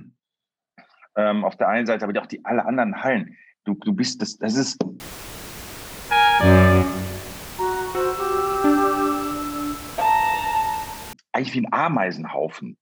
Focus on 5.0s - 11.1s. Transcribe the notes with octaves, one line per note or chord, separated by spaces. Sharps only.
A#4 G#5
F#2 D5
F#4 A#5
F#4 C5 E6
G4
D4
A5 A#5